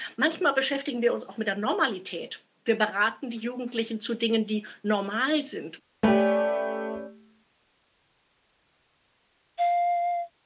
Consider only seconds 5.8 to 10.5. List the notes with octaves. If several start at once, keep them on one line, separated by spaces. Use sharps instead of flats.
A3 C#4 G4 B4 D5
F5